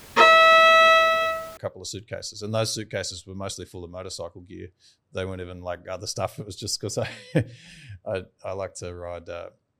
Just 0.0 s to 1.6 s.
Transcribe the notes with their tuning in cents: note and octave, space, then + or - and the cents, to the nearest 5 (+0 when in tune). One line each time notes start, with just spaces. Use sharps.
E5 -20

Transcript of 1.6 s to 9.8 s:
couple of suitcases and those suitcases were mostly full of motorcycle gear they weren't even like other stuff it was just because I, I, I like to ride uh,